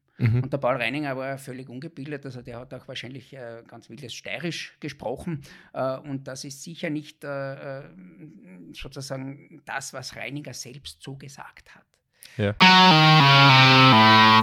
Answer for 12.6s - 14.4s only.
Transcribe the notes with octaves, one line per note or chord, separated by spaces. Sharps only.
F#3
D#3
C#3
C3
A2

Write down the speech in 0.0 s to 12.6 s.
Mhm. Und der Paul Reininger war völlig ungebildet, also der hat auch wahrscheinlich äh, ganz wildes Steirisch gesprochen. Äh, und das ist sicher nicht äh, äh sozusagen das, was Reininger selbst so gesagt hat. Ja.